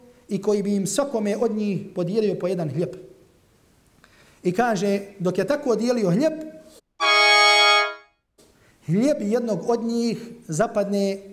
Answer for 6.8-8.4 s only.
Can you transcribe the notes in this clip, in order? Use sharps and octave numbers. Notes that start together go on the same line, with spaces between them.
E4 G#4 D#5 F5 G#5 C#6